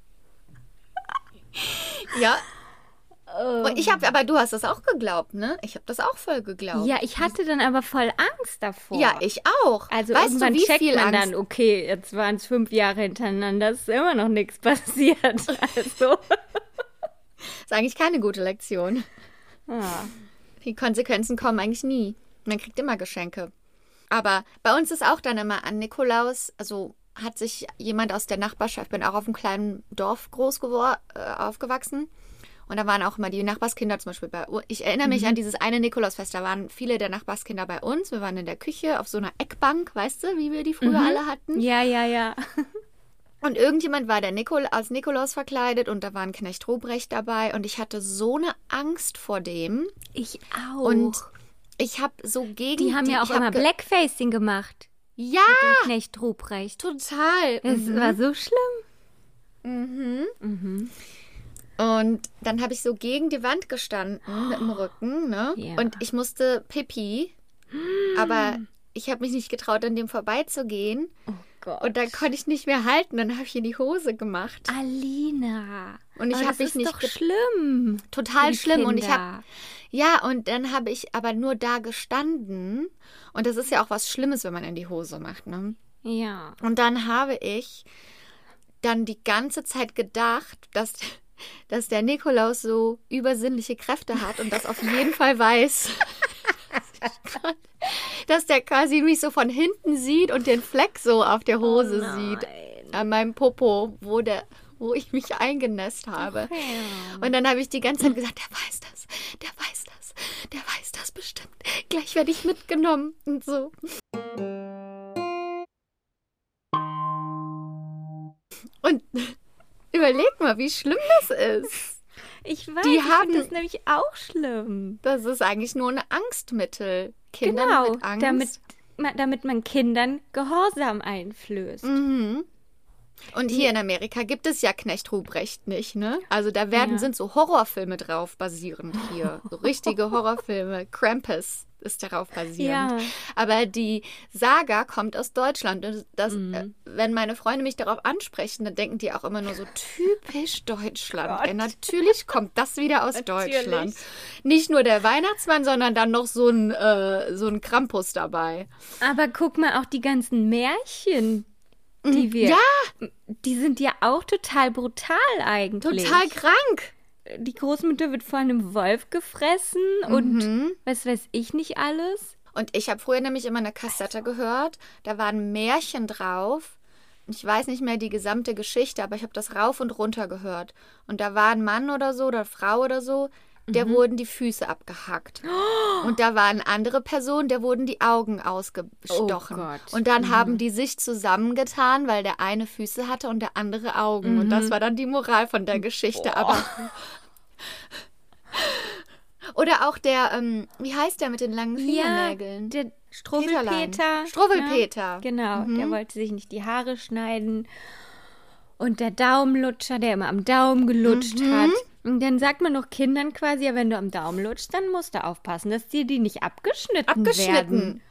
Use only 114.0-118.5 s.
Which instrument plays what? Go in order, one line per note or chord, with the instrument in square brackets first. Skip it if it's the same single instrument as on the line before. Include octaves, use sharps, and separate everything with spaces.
[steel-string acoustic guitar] A#3
G3
F4
[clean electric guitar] D#3 D#4 C6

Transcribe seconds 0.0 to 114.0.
ja, und ich habe, aber du hast das auch geglaubt, ne? Ich habe das auch voll geglaubt. Ja, ich hatte dann aber voll Angst davor. Ja, ich auch. Also weißt irgendwann du, wie checkt viel man Angst? dann, okay, jetzt waren es fünf Jahre hintereinander, ist immer noch nichts passiert. Also. ist eigentlich keine gute Lektion. Ah. Die Konsequenzen kommen eigentlich nie. Man kriegt immer Geschenke. Aber bei uns ist auch dann immer an Nikolaus, also hat sich jemand aus der Nachbarschaft, ich bin auch auf einem kleinen Dorf groß geworden, äh, aufgewachsen. Und da waren auch immer die Nachbarskinder zum Beispiel bei uns. Ich erinnere mich mhm. an dieses eine Nikolausfest. Da waren viele der Nachbarskinder bei uns. Wir waren in der Küche auf so einer Eckbank, weißt du, wie wir die früher mhm. alle hatten. Ja, ja, ja. Und irgendjemand war der Nikol als Nikolaus verkleidet und da war ein Knecht Ruprecht dabei und ich hatte so eine Angst vor dem. Ich auch. Und ich habe so gegen die haben die, ja auch immer Blackfacing gemacht. Ja. Mit dem Knecht Ruprecht. Total. Es mhm. war so schlimm. Mhm. Mhm. Und dann habe ich so gegen die Wand gestanden mit dem Rücken, ne? Ja. Und ich musste pipi, aber ich habe mich nicht getraut, an dem vorbeizugehen. Oh Gott. Und dann konnte ich nicht mehr halten, dann habe ich in die Hose gemacht. Alina. Und ich habe mich nicht doch schlimm. Total schlimm Kinder. und ich habe ja, und dann habe ich aber nur da gestanden und das ist ja auch was Schlimmes, wenn man in die Hose macht, ne? Ja. Und dann habe ich dann die ganze Zeit gedacht, dass dass der Nikolaus so übersinnliche Kräfte hat und das auf jeden Fall weiß. dass der quasi mich so von hinten sieht und den Fleck so auf der Hose oh sieht. An meinem Popo, wo der wo ich mich eingenässt habe. Okay. Und dann habe ich die ganze Zeit gesagt, der weiß das, der weiß das, der weiß das bestimmt. Gleich werde ich mitgenommen und so.